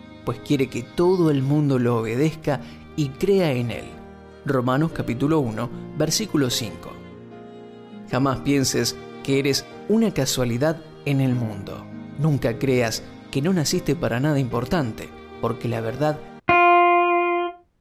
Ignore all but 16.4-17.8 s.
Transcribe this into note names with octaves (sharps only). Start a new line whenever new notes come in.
F4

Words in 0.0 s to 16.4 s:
pues quiere que todo el mundo lo obedezca y crea en él. Romanos capítulo 1, versículo 5. Jamás pienses que eres una casualidad en el mundo. Nunca creas que no naciste para nada importante, porque la verdad